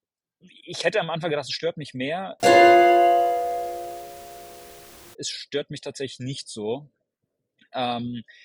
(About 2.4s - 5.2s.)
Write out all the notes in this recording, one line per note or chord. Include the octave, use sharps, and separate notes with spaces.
F4 G#4 B4 C#5 F5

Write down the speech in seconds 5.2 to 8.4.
Es stört mich tatsächlich nicht so. Ähm,